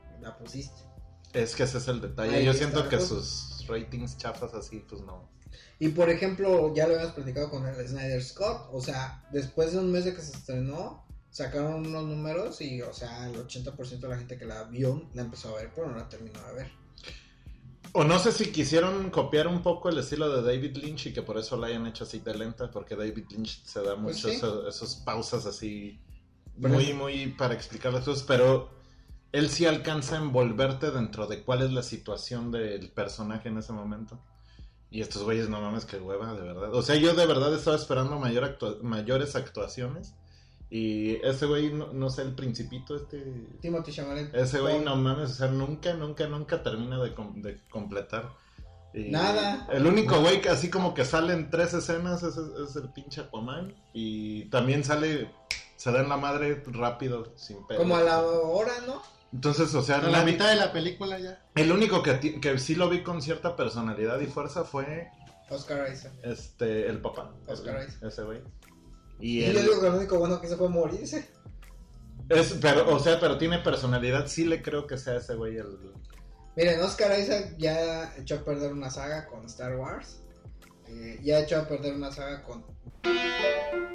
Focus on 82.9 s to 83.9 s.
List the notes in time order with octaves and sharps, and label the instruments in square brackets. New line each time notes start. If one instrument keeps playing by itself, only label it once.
[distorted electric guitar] B3 [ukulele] F4
[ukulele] A4 D5
F4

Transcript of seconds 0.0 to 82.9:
la pusiste. Es que ese es el detalle. Ahí yo siento que sus ratings chafas así, pues no. Y por ejemplo, ya lo habíamos platicado con el Snyder Scott. O sea, después de un mes de que se estrenó, sacaron unos números y, o sea, el 80% de la gente que la vio la empezó a ver, pero no la terminó de ver. O no sé si quisieron copiar un poco el estilo de David Lynch y que por eso la hayan hecho así de lenta, porque David Lynch se da Pues mucho sí. eso- esos pausas así muy, muy para explicar las cosas, pero él sí alcanza a envolverte dentro de cuál es la situación del personaje en ese momento. Y estos güeyes, no mames, que hueva, de verdad. O sea, yo de verdad estaba esperando mayor actua- mayores actuaciones. Y ese güey, no, no sé, el principito, este... Timothy Chalamet. Ese güey, no mames, o sea, nunca, nunca, nunca termina de, com- de completar. Y Nada. El único güey que así como que sale en tres escenas es, es el pinche Aquaman. Y también sale, se da en la madre rápido, sin pedo. Como a la hora, ¿no? Entonces, o sea, A la mitad de la película ya. el único que, que sí lo vi con cierta personalidad y fuerza fue Oscar Isaac. este el papá. Oscar ese- Isaac. Ese güey. Y Y él- yo digo que lo único bueno que hizo fue morirse. es, pero, o sea, pero tiene personalidad, sí le creo que sea ese güey el, Miren, Oscar Isaac ya echó a perder una saga con Star Wars. Eh, ya echó a perder una saga con